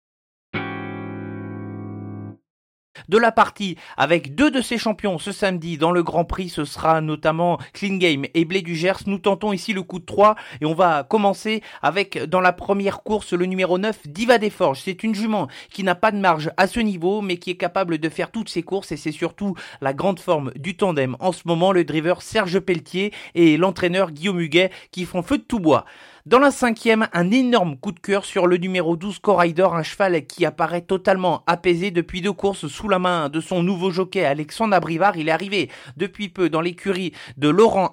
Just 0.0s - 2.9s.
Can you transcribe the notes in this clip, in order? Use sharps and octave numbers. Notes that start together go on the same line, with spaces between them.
G#2 E3 C#4 F#4 G4